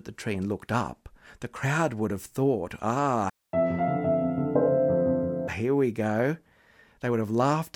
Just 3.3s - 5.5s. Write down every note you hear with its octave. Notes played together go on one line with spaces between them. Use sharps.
F2 E5
F2
F5
D3
F2 E5
F2
D3
D3 C5
D3
F2
F2
F2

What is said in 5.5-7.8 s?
here we go. They would have laughed